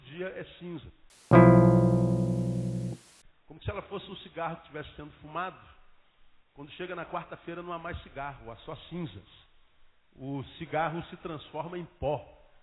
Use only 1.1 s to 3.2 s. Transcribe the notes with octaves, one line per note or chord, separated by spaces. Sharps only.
B1 F3 E4